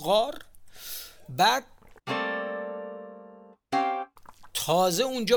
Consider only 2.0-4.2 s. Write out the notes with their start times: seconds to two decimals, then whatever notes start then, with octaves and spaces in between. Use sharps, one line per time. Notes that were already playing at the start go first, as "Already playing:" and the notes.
2.07 G3 A3 A#3 C4 A4 D5
3.72 C4 C#4 G4 C5 F5 G5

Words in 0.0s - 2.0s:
غار بعد